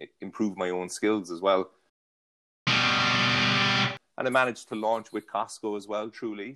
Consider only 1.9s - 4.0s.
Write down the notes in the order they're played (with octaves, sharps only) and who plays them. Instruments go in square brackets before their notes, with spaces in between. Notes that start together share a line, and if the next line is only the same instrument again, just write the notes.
[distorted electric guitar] B2 G3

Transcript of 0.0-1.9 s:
improve my own skills as well.